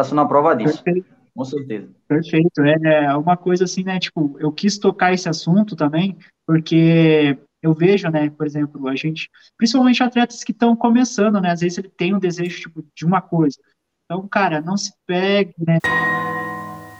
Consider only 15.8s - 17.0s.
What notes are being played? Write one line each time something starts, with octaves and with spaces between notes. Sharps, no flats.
E2 G#2 B3 A#6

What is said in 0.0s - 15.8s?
sendo a prova disso. Perfeito. Com certeza. Perfeito. É, é uma coisa assim, né? Tipo, eu quis tocar esse assunto também, porque eu vejo, né, por exemplo, a gente, principalmente atletas que estão começando, né, às vezes ele tem um desejo tipo, de uma coisa. Então, cara, não se pegue, né,